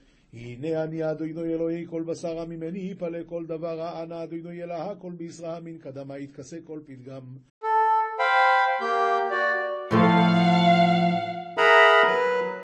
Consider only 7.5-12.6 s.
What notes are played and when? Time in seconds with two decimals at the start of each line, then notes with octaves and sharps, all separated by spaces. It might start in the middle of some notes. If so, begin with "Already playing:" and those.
7.63 A4
8.19 C5 F5 G5 B5
8.81 A#3 G4 G6
9.31 F#4 D5
9.91 A2 F3 A4 F5 F#5
11.57 G#4 A#4 E5 F#5 A#5 B5
12.07 F#3 B4